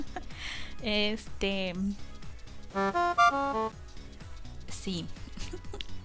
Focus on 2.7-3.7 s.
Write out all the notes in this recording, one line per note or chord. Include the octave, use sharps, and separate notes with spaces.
G3
F4
F5 D6
C#4
A3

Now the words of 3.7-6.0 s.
Sí.